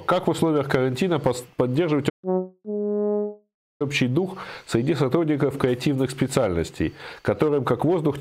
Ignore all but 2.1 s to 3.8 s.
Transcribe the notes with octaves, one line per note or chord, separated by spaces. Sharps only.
F#3
G#3